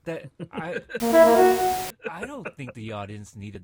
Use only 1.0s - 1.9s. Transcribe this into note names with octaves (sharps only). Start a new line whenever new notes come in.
A#3
E4
A#3
F#4